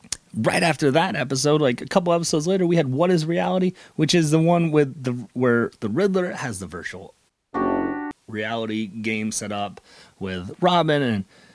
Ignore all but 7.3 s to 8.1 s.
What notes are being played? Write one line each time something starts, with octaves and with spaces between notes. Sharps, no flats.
F#1 D4 F#4 G4